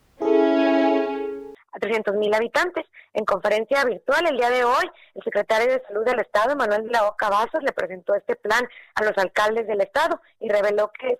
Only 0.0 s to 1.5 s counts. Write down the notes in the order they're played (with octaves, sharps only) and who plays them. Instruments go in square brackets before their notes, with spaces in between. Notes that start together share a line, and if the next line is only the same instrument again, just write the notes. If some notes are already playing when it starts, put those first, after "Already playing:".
[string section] C#4 [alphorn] E4 [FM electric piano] G#4 A4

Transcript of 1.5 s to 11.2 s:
a 300 mil habitantes. En conferencia virtual el día de hoy, el secretario de Salud del Estado, Manuel de la Oca Vasos, le presentó este plan a los alcaldes del Estado y reveló que